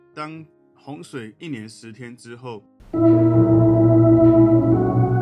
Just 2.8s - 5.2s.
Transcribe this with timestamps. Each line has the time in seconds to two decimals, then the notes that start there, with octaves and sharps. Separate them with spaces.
2.93 A#2 E4
3.13 A#3
3.33 B1
3.52 B1
3.73 A#2
3.93 A#3
4.12 B2
4.33 G#3
4.52 C#4
4.62 E4
4.72 B1 F#4
4.92 B2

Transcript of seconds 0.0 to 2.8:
当洪水一年十天之后。